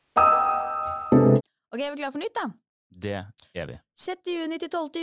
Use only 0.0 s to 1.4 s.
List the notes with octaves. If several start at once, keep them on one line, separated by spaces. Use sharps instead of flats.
D#5 F#5 G5 D#6 E6
C3 G#3 B3 D4 A4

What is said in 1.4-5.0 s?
Ok, er vi klare for nytt, da? Det er vi. 6. juni til 12.